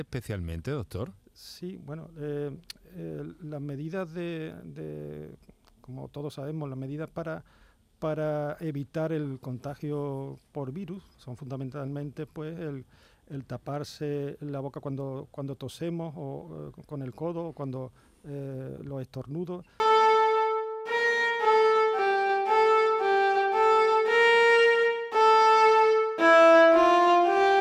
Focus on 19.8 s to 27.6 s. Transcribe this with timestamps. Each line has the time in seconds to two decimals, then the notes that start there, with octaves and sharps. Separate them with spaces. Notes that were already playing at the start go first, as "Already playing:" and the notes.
Already playing: A4
20.88 A#4
21.41 A4
21.95 G4
22.48 A4
23.01 G4
23.54 A4
24.07 A#4
25.14 A4
26.20 E4
26.73 F4
27.27 G4